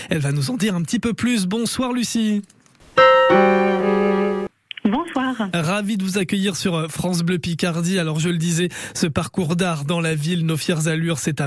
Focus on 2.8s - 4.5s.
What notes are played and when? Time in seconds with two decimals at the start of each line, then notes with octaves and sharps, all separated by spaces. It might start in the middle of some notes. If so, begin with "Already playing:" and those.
2.97 C5 A#5 E6
3.30 G3 F#4 G5
3.83 G3 G#4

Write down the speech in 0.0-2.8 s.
Elle va nous en dire un petit peu plus. Bonsoir Lucie.